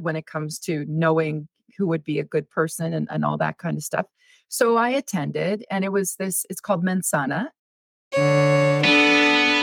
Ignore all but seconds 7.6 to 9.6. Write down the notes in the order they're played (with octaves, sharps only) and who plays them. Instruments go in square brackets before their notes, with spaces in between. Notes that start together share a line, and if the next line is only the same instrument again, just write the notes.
[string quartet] D3 C#5
[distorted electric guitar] B3 [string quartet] D4 A4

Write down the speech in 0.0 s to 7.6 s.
when it comes to knowing who would be a good person and, and all that kind of stuff. So I attended, and it was this. It's called Mensana,